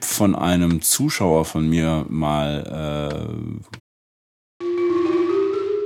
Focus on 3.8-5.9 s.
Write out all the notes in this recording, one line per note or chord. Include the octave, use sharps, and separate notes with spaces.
F4
F4
E4
F4
F#4
F4
G4
G#4